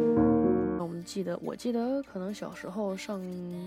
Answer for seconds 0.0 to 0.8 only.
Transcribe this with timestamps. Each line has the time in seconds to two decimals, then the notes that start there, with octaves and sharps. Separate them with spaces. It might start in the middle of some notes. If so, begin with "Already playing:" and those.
Already playing: D#3 A#3
0.16 D#2
0.44 F#3